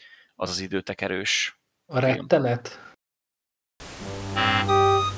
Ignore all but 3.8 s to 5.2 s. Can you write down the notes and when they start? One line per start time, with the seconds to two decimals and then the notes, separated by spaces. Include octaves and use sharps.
4.00 G2
4.35 A2 C4
4.68 G4 D#6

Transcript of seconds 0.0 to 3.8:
az az időtekerős A rettenet?